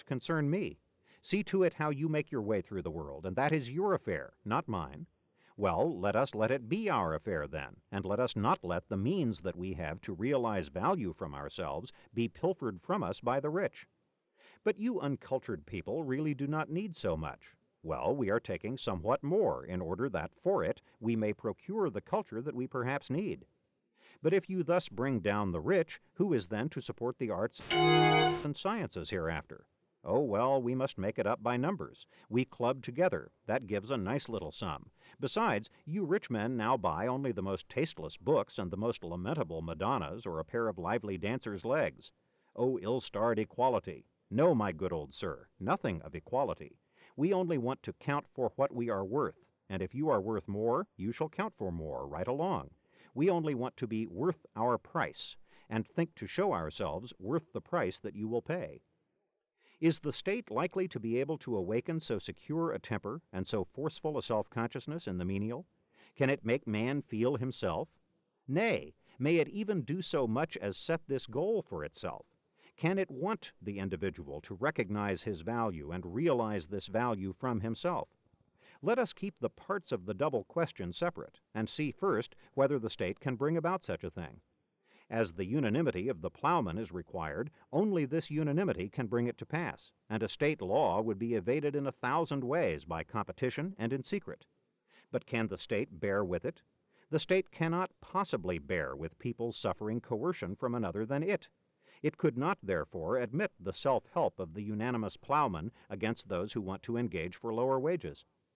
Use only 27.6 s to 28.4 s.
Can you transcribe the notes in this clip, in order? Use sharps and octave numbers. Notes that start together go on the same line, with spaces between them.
D#3 F4 G#4 F#5